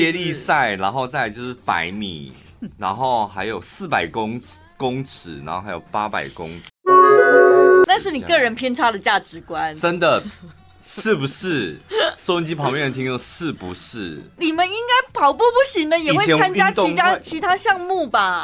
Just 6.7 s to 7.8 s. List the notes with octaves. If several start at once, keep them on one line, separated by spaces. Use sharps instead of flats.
C#3 F#4
G#4
C#3
B4
C#3 F#4
C#3